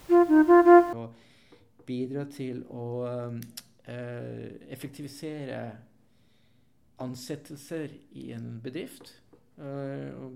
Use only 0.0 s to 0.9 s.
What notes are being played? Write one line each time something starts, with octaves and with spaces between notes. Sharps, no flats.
F4
D#4
F4
F4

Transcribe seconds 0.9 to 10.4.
å bidra til å uh, effektivisere ansettelser i en bedrift. Uh, og